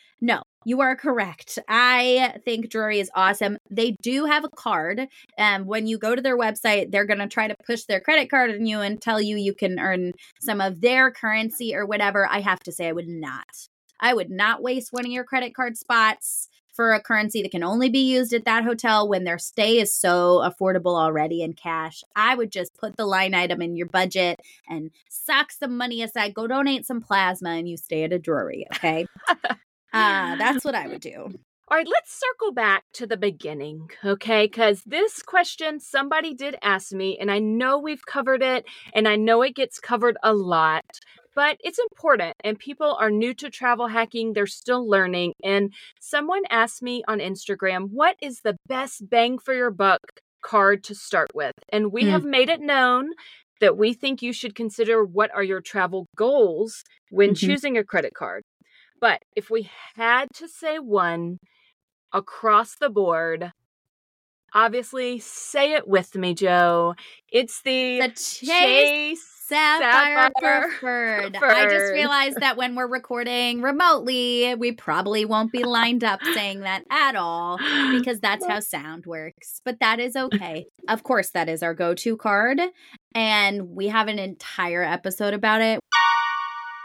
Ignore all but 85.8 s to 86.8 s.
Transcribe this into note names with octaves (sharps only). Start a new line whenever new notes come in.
A#5 C#6 D6 F#6